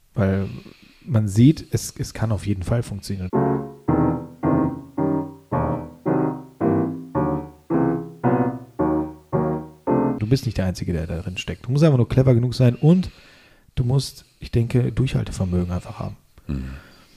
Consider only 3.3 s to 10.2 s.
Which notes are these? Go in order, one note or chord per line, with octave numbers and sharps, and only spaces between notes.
C#2 C#3 F#3 A3
E1 E2 C3 D#3
F#1 E2 C3 D#3
F#2 D#3 G3
E1 D#2 D#3
C2 C3 D#3 F#3
G#1 G2 E3 G3 A#3
D#2 D3 F#3
C#2 C3 E3
C2 A#2 F#3 B3
D#2 D#3 F#3
D#2 D#3 F#3 A#3 D#4
C#2 C3 F3 A3 D4